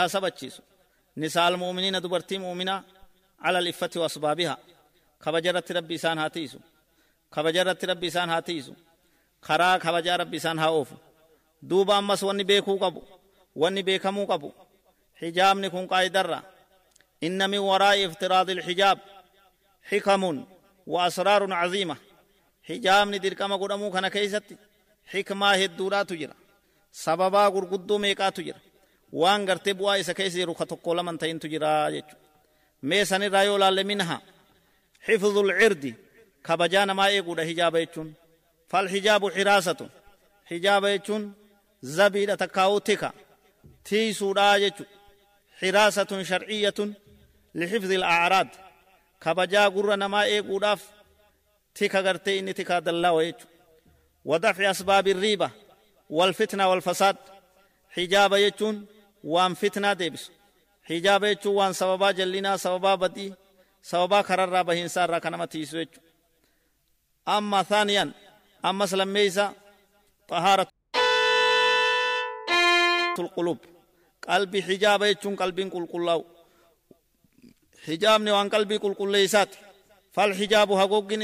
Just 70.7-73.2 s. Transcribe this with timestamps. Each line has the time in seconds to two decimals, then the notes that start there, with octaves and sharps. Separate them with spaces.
70.94 A4 B4
72.47 F4 C6